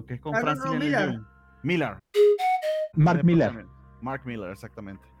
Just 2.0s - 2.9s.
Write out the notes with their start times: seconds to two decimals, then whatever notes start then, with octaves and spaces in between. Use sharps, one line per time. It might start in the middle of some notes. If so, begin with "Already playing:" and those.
2.15 G#4
2.38 F#5
2.62 D#5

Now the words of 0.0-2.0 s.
Que es con ah, Francis Miller. Miller.